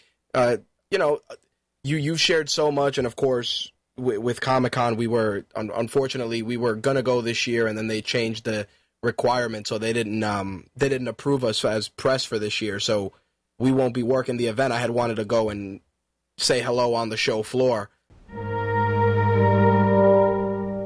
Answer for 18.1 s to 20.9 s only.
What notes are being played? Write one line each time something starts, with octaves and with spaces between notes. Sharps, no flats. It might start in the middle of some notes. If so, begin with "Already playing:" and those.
G#2 A#4
G3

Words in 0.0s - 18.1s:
uh, you know, you you shared so much, and of course, w- with Comic Con, we were un- unfortunately we were gonna go this year, and then they changed the requirement, so they didn't um they didn't approve us as press for this year, so we won't be working the event. I had wanted to go and say hello on the show floor,